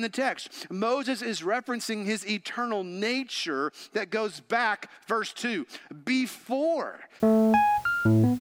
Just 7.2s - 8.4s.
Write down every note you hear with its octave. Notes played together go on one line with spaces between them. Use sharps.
A3
G#5
F6
A2
B3